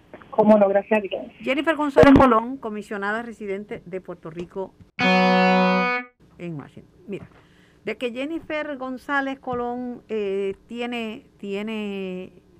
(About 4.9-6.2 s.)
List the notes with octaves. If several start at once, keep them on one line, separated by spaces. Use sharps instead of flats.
F#3 B3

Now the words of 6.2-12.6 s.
en Washington. Mira, de que Jennifer González Colón eh, tiene, tiene